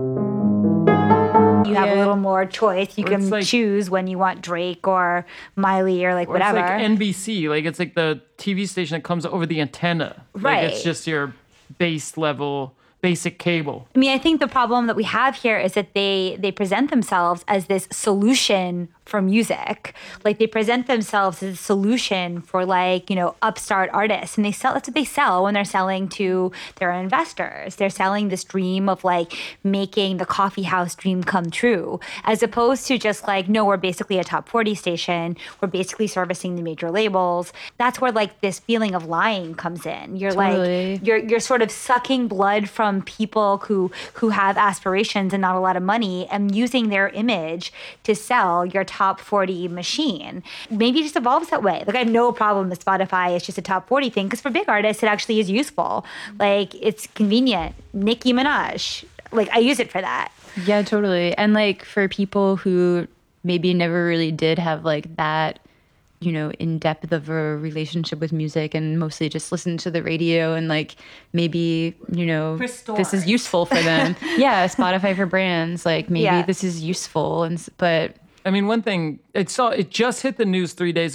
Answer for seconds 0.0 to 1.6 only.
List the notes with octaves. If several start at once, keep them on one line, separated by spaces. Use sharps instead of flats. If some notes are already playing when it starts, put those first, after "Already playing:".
Already playing: C3
G#3
G#2
E3
G#2 G#4
G#3 A4
G#2 A4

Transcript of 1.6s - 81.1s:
you have a little more choice. You Or can like- choose when you want Drake or Miley or like Or whatever. It's like NBC, like it's like the TV station that comes over the antenna. Like it's just your base level, basic cable. I mean, I think the problem that we have here is that they they present themselves as this solution for music. Like they present themselves as a solution for like, you know, upstart artists. And they sell that's what they sell when they're selling to their investors. They're selling this dream of like making the coffee house dream come true. As opposed to just like, no, we're basically a top 40 station. We're basically servicing the major labels. That's where like this feeling of lying comes in. You're Totally. like you're you're sort of sucking blood from people who who have aspirations and not a lot of money and using their image to sell your top 40 machine maybe it just evolves that way like i have no problem with spotify it's just a top 40 thing because for big artists it actually is useful mm-hmm. like it's convenient nicki minaj like i use it for that Yeah, totally. And like for people who maybe never really did have like that, you know, in depth of a relationship with music and mostly just listen to the radio and like maybe, you know, this is useful for them. yeah, Spotify for brands. Like maybe Yeah. this is useful. And but I mean, one thing it saw it just hit the news three days